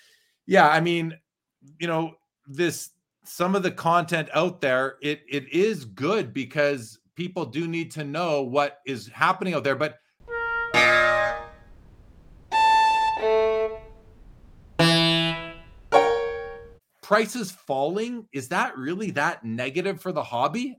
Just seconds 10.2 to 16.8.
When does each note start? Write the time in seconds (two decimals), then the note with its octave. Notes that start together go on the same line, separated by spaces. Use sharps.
10.30 A#4
10.74 A#2 D#5
12.53 A5
13.19 A3
14.79 E3
15.92 A#4 C#5 G5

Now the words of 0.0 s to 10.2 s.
yeah, I mean, you know, this some of the content out there, it it is good because people do need to know what is happening out there, but